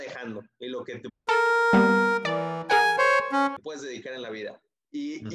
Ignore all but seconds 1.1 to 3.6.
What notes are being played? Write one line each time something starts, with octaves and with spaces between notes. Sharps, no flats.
A4 A#4
G3 A#3 B3
E3 D5
G#4 A#4 F#5 G#5
C5 C#5
C#4